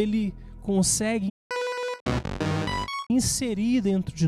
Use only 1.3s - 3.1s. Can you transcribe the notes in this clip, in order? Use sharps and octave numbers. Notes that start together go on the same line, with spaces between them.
B4
C#2 B2
G1
G2 D#3
G1 B5
C#6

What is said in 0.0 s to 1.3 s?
ele consegue